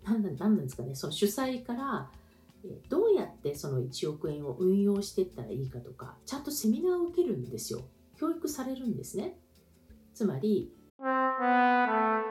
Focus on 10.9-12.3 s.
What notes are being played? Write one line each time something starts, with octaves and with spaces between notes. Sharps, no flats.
C4
B3
A3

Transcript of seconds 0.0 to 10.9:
何なんですかね。その主催から どうやってその1億円を運用していったらいいかとかちゃんとセミナーを受けるんですよ。教育されるんですね。つまり